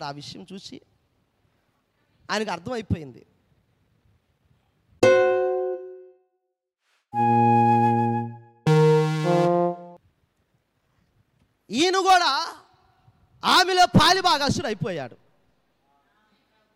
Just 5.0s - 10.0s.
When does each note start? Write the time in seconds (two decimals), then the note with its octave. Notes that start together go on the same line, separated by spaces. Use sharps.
5.03 F#4 C5
7.14 A#2 G#5
8.67 D#3 A#4
9.25 F3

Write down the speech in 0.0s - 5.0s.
ఆ విషయం చూసి ఆయనకు అర్థమైపోయింది.